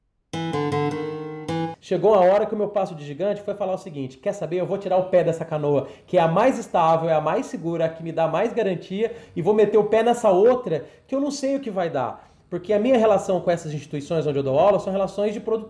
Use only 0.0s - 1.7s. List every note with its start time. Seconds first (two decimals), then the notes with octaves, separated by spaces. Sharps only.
0.33 E3
0.53 D3
0.72 D3
0.91 D#3
1.48 E3